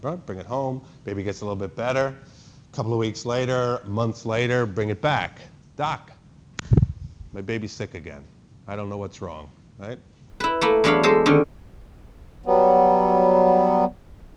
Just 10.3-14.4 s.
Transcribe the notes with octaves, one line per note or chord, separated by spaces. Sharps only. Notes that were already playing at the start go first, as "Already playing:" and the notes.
E4 B4
A3 A#3 E4
E2 F#3 D4 C#5 F5 B5
G#3 A4 C5
D3 D#3 C#4
F#3 G3 B3